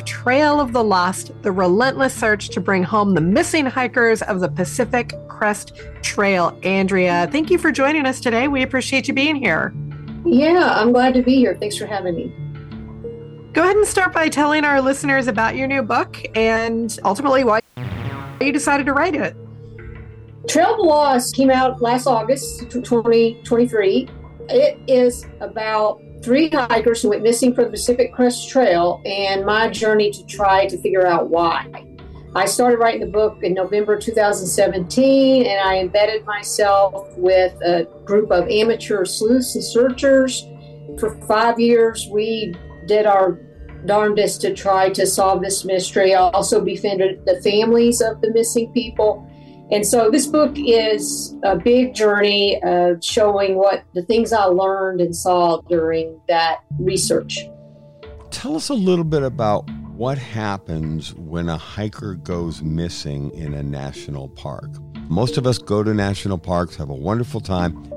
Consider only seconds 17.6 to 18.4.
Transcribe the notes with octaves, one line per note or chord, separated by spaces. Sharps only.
B2
G2
E2
A#2
C#3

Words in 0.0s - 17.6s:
Trail of the Lost The Relentless Search to Bring Home the Missing Hikers of the Pacific Crest Trail. Andrea, thank you for joining us today. We appreciate you being here. Yeah, I'm glad to be here. Thanks for having me. Go ahead and start by telling our listeners about your new book and ultimately why